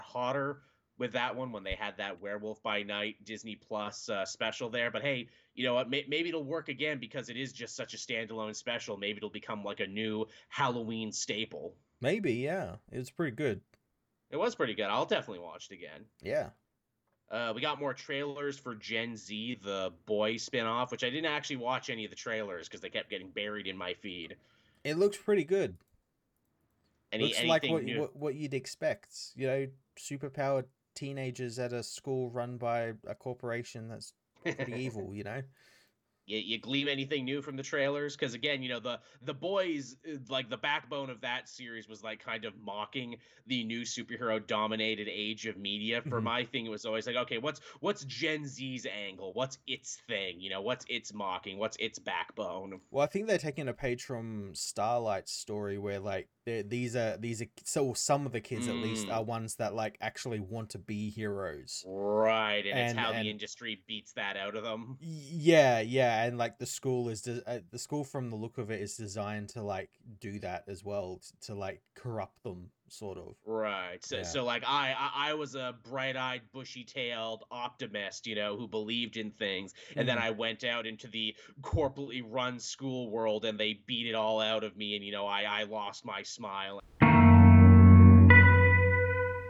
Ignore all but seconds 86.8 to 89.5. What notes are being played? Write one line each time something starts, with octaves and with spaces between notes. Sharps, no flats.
F#2 D#3 A3 A#3
B4